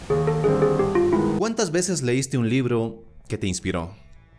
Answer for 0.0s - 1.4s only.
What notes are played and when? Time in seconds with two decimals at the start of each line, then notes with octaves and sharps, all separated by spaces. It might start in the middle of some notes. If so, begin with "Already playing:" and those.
0.10 D#2 G#4
0.27 A4
0.44 D3 G3 C4 G#4
0.62 G#4
0.79 G2 G4
0.95 F4
1.13 D#3 G#3 B3 E4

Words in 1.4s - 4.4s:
¿Cuántas veces leíste un libro que te inspiró?